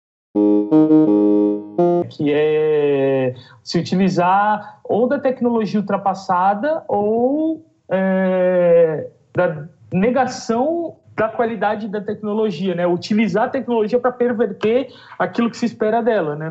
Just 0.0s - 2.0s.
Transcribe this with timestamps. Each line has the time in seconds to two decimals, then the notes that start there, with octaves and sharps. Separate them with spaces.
0.35 G#2
0.72 D#3
0.89 D#3
1.07 G#2
1.78 F3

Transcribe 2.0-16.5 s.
Que é se utilizar ou da tecnologia ultrapassada ou é, da negação da qualidade da tecnologia, né? Utilizar a tecnologia para perverter aquilo que se espera dela, né?